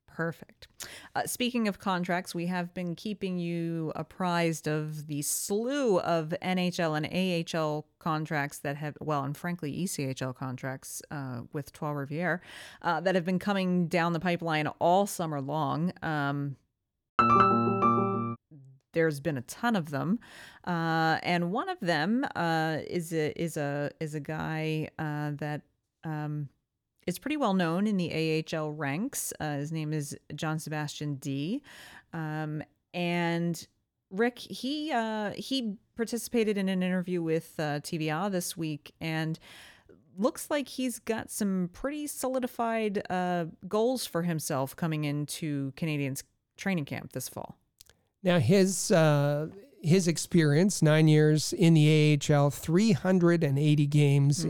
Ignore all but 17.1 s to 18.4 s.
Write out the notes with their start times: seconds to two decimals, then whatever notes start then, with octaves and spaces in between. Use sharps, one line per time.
17.19 A#2 E6
17.30 D6
17.35 G3 E6
17.50 A#2
17.66 G3
17.82 A#2 D6
17.97 G3
18.13 A#2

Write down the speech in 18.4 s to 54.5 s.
there's been a ton of them, uh, and one of them uh, is a is a is a guy uh, that. Um, is pretty well known in the AHL ranks. Uh, his name is Jean-Sebastien Dea. Um, and Rick, he uh, he participated in an interview with uh, TVA this week and looks like he's got some pretty solidified uh, goals for himself coming into Canadiens training camp this fall. Now his uh, his experience, nine years in the AHL, 380 games mm-hmm.